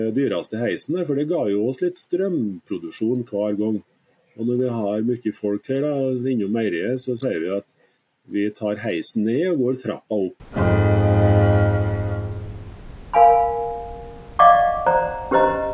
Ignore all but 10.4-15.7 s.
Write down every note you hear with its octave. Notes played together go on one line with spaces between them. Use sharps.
F2 G#2
A#4 F5 G#5 B5
D5 D#5 F5 F#5 C#6 D6
C5 D5 F#5 A#5
C#4 G4 B4 C5 D#5 A#5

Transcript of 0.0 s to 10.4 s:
dyreste heisen, for det ga jo oss litt strømproduksjon hver gang. Og når vi har mye folk her da, innom meieriet, så sier vi at vi tar heisen ned og går trappa opp.